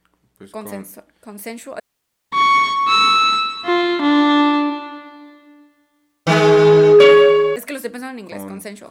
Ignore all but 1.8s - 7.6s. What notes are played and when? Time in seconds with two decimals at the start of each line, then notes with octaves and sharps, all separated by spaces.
2.34 C#6
2.89 E6
3.66 F4
4.02 D4
6.27 D#3 G#3
7.00 C#5